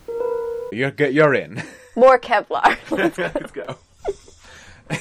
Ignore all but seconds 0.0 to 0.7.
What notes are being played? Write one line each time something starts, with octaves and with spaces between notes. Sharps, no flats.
A#4
B4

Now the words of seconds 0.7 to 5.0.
You're good. You're in. More Kevlar. Let's go.